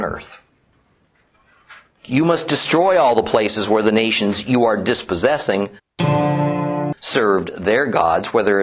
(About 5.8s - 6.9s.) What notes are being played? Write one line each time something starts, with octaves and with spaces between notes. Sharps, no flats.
D3 F3
D3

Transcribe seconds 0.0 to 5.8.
earth. You must destroy all the places where the nations you are dispossessing